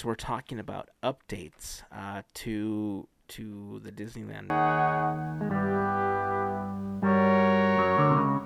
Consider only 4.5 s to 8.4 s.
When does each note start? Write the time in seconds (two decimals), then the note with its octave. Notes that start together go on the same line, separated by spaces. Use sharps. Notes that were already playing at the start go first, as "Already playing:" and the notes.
Already playing: D#2 D#3 D#4 G#4 C#5 F#5
5.41 G#3
5.50 G2 G3 B3 E4 G4 B4 E5
7.02 G2 G3 F#4 A#4 C#5
7.78 F#2 F#3
7.98 D2 D3
8.10 C3
8.16 C#2 C#3